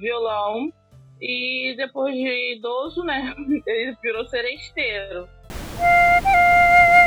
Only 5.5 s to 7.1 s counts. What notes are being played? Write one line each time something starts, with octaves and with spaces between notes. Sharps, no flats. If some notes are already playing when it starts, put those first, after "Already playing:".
F5
G5
F5